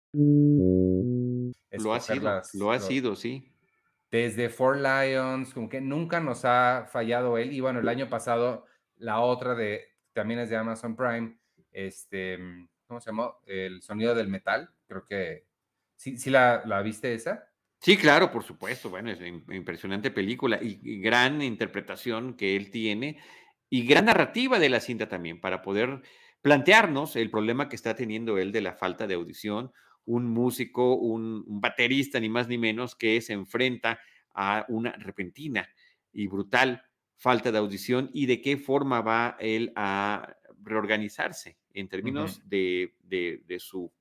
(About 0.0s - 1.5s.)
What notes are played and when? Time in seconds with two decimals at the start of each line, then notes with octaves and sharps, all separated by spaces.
0.15 D3
0.59 F#2
1.02 B2